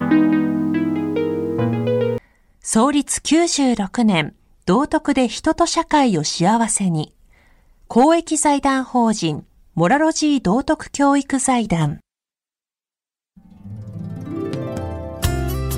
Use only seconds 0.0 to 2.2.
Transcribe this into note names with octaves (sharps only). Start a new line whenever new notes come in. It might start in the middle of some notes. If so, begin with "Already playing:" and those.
Already playing: G2 E3 G#3 B3
D#4
D#4
E4
G#4
A#4
A#2 A#3 B4
G#4
B4
A#4